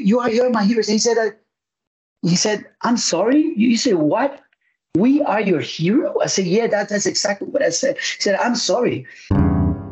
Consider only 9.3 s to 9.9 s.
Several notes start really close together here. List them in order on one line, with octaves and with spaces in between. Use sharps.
G2 C#3 E2